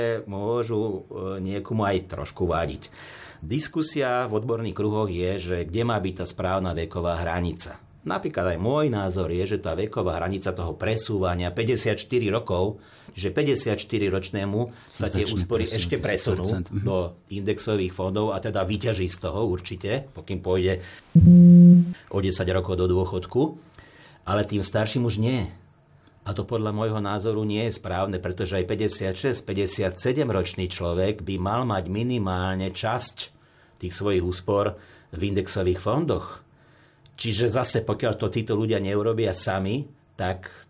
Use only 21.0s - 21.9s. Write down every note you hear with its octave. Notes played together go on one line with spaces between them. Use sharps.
E3
F#2
F3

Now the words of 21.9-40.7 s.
o 10 rokov do dôchodku, ale tým starším už nie. A to podľa môjho názoru nie je správne, pretože aj 56-57 ročný človek by mal mať minimálne časť tých svojich úspor v indexových fondoch. Čiže zase, pokiaľ to títo ľudia neurobia sami, tak